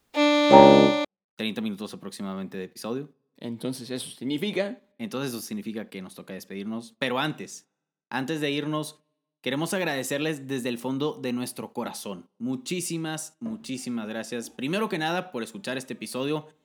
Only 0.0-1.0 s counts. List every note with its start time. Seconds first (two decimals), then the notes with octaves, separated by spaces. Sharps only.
0.15 D4
0.51 C#2 C#5 G5 A#5